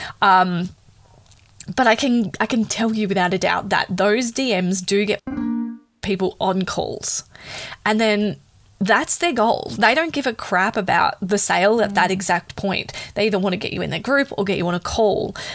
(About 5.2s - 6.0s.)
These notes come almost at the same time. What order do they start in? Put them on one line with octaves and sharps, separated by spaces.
C4 D4 A#3